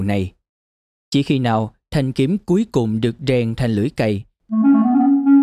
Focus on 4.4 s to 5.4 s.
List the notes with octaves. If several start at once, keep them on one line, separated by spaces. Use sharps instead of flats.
A3
C#4
A3
B3
C#4
B3
C#4
C#4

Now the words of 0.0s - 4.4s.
này. Chỉ khi nào thanh kiếm cuối cùng được rèn thành lưỡi cày,